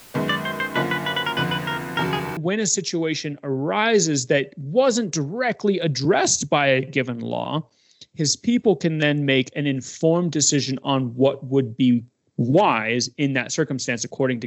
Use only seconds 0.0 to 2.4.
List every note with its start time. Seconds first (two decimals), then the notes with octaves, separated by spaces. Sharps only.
0.14 F#2 D#3 G#3 B3
0.29 D5
0.45 C5
0.60 C5
0.75 F#2 D3 F3 A#3 C#4 B4
0.91 B4
1.06 B4
1.16 B4
1.26 A#4
1.37 F1 F2 D3 B4
1.51 B4
1.67 A#4
1.97 F1 D#2 C#3 F#3 A#4
2.13 G#4